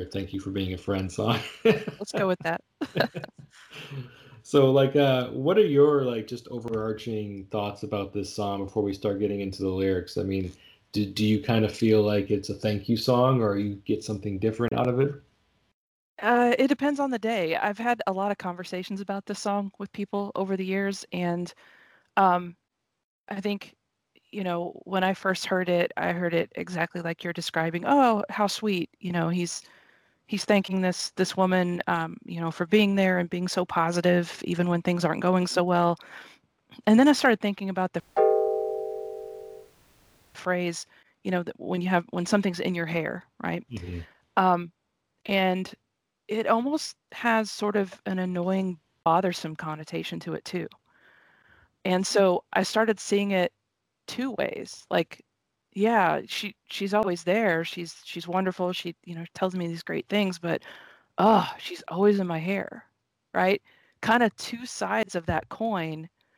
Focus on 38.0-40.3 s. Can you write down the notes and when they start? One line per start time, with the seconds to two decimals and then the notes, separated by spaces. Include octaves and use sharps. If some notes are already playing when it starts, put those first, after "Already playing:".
38.16 G4 A4 B4 D#5 G5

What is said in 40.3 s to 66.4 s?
phrase, you know, that when you have when something's in your hair, right? Mm-hmm. Um, and it almost has sort of an annoying, bothersome connotation to it too. And so I started seeing it two ways. Like, yeah, she she's always there. She's she's wonderful. She you know tells me these great things, but oh, she's always in my hair, right? Kind of two sides of that coin.